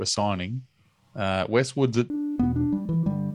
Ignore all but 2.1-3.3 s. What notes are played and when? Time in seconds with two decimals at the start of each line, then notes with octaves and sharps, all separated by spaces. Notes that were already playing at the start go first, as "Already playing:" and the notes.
Already playing: D4
2.39 E2 B2 B3
2.56 D4
2.72 G3
2.89 E3
3.06 G2 D3 G3